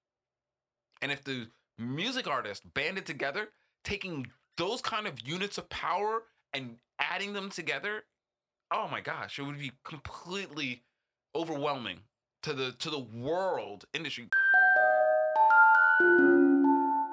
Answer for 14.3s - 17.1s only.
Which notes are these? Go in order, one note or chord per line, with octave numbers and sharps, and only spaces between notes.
G6
F#5
D#5
A5
F6
F#6
F4
C#4
A5